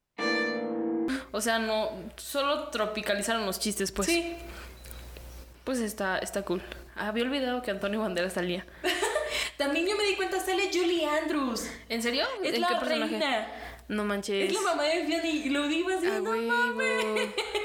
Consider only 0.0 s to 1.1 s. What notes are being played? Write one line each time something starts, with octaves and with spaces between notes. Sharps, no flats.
A2 E3 A#3 D4 D5